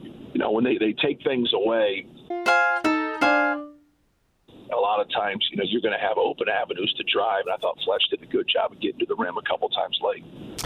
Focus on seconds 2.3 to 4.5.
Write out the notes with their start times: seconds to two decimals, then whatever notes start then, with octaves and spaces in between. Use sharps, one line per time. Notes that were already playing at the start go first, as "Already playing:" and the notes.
Already playing: F4
2.46 C5 F5 G#5
2.84 D#4 A4
3.21 D4 C5 F5 G#5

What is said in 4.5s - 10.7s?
a lot of times, you know, you're going to have open avenues to drive. And I thought Fletch did a good job of getting to the rim a couple times late.